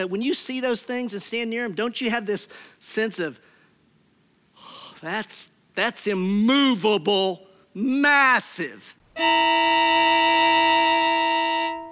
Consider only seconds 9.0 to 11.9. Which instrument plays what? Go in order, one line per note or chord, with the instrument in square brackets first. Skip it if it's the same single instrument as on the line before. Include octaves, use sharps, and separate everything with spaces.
[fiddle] E4 A#5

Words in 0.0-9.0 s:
when you see those things and stand near them, don't you have this sense of, oh, that's, that's immovable, massive.